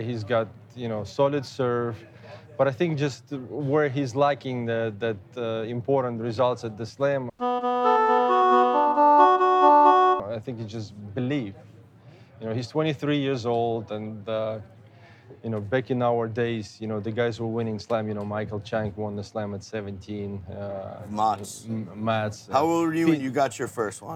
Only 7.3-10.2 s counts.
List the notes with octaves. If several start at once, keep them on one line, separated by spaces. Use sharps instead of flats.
B3
B3
A4
B3
F#4
B3
D4
D4
F#4
F#4
D4
F#4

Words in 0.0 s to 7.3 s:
He's got, you know, solid serve. But I think just where he's lacking the, that uh, important results at the slam,